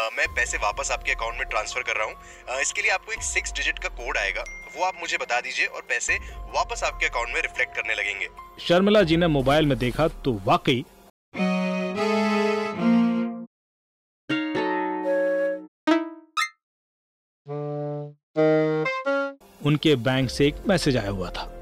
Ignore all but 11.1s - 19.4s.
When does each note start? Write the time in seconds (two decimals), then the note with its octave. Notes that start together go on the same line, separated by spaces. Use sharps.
11.35 F#3 D#5
11.96 G#3 G#4 A4 E5
12.75 F3 A#3
14.30 D#4 C#5 F5
14.55 F#3 A4 D#5
15.05 C#5
15.87 D#4 E4
16.37 D#6 E6 A6 A#6 C7
17.48 D3
18.37 D#3
18.85 C5
19.06 C#4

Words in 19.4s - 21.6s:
उनके बैंक से एक मैसेज आया हुआ था